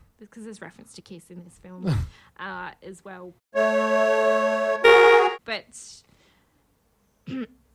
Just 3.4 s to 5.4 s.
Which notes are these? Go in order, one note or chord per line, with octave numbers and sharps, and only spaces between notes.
A3 C#5
F#4 G#4 A#4